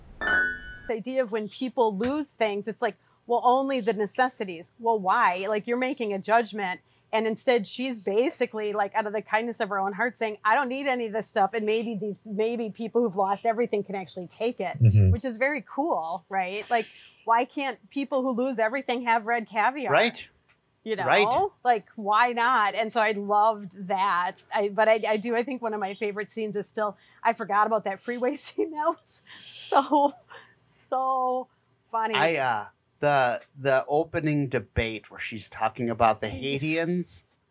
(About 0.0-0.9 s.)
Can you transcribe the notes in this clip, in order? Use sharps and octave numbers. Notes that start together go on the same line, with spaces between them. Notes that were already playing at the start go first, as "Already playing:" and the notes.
A6
F#6
G#6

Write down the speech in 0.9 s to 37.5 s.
idea of when people lose things, it's like, well, only the necessities. Well, why? Like you're making a judgment. And instead, she's basically like out of the kindness of her own heart saying, I don't need any of this stuff. And maybe these, maybe people who've lost everything can actually take it, Mhm. which is very cool, right? Like, why can't people who lose everything have red caviar? Right. You know, Right. like why not? And so I loved that. I, but I, I do. I think one of my favorite scenes is still. I forgot about that freeway scene. That was so, so funny. I uh the the opening debate where she's talking about the Haitians.